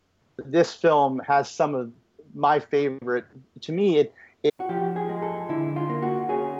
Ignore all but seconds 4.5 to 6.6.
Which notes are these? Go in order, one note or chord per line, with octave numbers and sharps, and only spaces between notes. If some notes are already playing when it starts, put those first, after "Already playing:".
F#4
F3 G4
G#4
G#3
A4
D3 E4
F4
A#3
F#4
C#4 G#4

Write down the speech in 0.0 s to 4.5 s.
this film has some of my favorite. To me, it